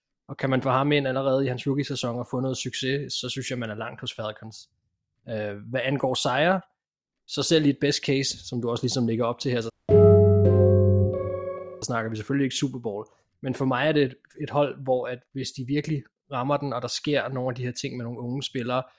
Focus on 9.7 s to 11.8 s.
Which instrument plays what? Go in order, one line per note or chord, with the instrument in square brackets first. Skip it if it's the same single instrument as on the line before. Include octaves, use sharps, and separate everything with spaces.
[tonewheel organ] G2 [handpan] F3 G#4 E5
[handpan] F#4 C5
[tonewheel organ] C#5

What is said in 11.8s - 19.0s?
snakker vi selvfølgelig ikke Super Bowl. Men for mig er det et, et hold, hvor at hvis de virkelig rammer den, og der sker nogle af de her ting med nogle unge spillere,